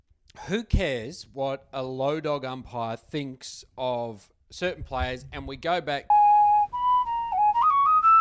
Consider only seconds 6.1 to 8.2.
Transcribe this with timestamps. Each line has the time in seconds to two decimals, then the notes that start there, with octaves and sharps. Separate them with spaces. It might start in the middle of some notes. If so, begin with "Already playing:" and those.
Already playing: G#5
6.72 B5
7.05 A#5
7.32 F#5
7.37 G#5
7.53 A#5
7.62 D#6
7.70 C#6
7.85 D#6
8.02 E6